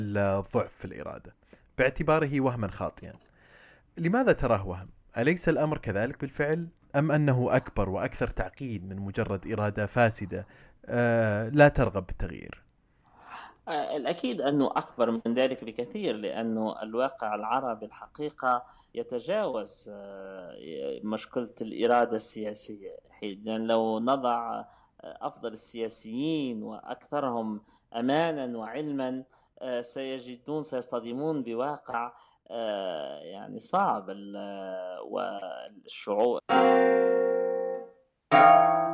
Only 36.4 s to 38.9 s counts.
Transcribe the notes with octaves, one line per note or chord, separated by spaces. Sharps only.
F#3 A#3 C4
E3 D#4 C#5 F5 G5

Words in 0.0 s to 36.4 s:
إلا ضعف في الإرادة باعتباره وهما خاطئا لماذا تراه وهم؟ أليس الأمر كذلك بالفعل؟ أم أنه أكبر وأكثر تعقيد من مجرد إرادة فاسدة آه لا ترغب بالتغيير؟ آه، الأكيد أنه أكبر من ذلك بكثير لأنه الواقع العربي الحقيقة يتجاوز آه، مشكلة الإرادة السياسية. لأن لو نضع آه، أفضل السياسيين وأكثرهم أمانا وعلما سيجدون سيصطدمون بواقع يعني صعب والشعوب